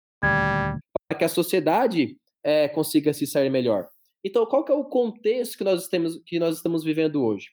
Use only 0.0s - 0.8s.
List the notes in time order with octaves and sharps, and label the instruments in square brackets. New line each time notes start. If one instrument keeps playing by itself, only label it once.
[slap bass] D#1 D2 [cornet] G3 [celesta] G#6